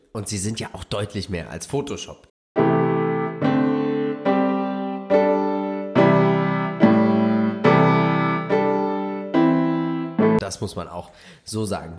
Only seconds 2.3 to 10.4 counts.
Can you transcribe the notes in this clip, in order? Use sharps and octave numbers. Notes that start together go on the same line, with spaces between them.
C3 E3 A3 E4 G4
D3 A3 C4
G3 C4 G4
G3 D4 A4
C3 E3 G3 E4
A2 G3 E4
C3 E3 G3 E4 A4
G3 D4 A4
E3 C4 E4
A2 E3 A3 E4 A4